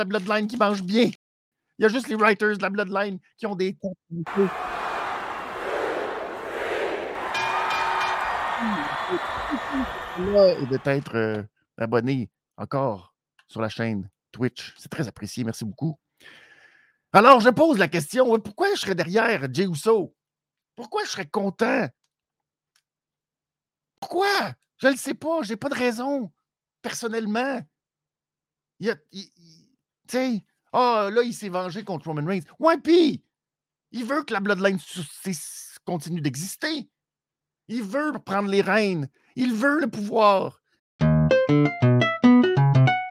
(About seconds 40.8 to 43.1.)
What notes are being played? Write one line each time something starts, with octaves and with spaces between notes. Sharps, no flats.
D#2
C5
D3
F5
B2
E5
B3
F#4
C#3
C3
F#5